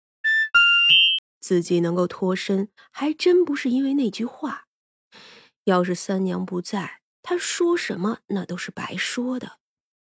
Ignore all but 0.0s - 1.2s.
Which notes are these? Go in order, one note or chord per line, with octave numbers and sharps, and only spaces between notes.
A6
F6 F7
E7 F#7 G7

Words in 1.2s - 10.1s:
自己能够脱身，还真不是因为那句话。要是三娘不在，他说什么那都是白说的。